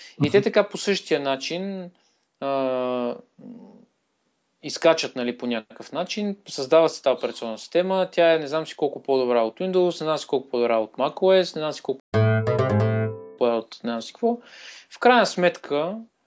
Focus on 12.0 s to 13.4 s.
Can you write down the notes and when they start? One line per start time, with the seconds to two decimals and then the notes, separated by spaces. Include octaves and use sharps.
12.14 A2
12.47 B2
12.59 C3
12.70 G#2
12.80 A2